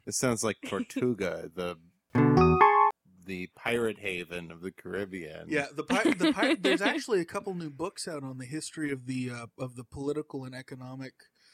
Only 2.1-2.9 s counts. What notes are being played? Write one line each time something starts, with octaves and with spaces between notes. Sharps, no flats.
B2 D3
E2 F#4 D#6
G#4 A5 C6 C#6